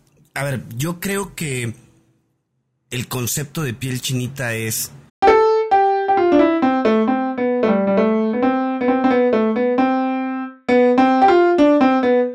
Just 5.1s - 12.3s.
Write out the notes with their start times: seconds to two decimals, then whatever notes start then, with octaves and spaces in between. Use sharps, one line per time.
5.22 G4
5.27 A4
5.71 G4
6.08 G4
6.17 F4
6.32 D4
6.39 E4
6.62 C4
6.85 A3
7.08 C4
7.38 B3
7.63 A3
7.68 G3
7.87 G3
7.97 A3
8.33 B3
8.42 C4
8.81 B3
8.88 C4
9.04 C4
9.10 B3
9.33 A3
9.56 B3
9.78 C4
10.69 B3
10.98 C4
11.22 G4
11.28 F4
11.58 D4
11.81 C4
12.03 B3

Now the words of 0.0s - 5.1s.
a ver, yo creo que el concepto de piel chinita es